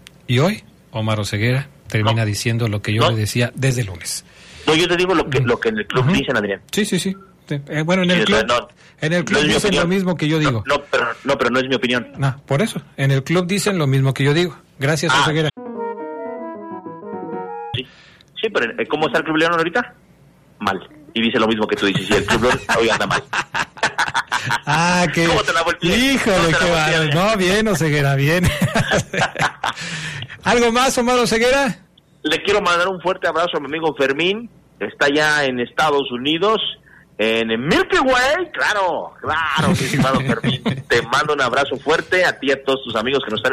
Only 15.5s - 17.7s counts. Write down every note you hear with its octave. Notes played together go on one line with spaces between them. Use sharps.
B3
A#3
G#3 A#4
D#4 A#4
C#4 E5
B3
A#3 E4
G#3
E4
F#3
E4
E3
G#3 A#4
F#3
E3 A#4
F#3
G#5